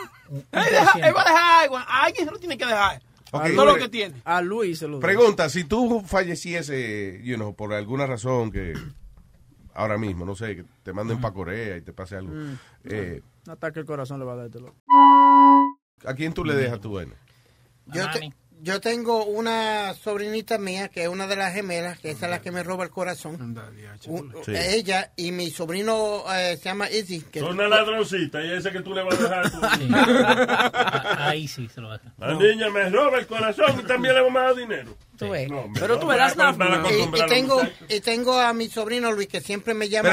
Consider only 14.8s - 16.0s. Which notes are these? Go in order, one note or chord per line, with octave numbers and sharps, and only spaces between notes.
C#4 B5